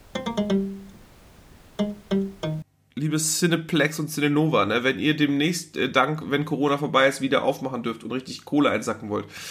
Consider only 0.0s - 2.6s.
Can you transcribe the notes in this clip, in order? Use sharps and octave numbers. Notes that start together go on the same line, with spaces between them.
C4
A#3
G#3
G3
G#3
G3
D#3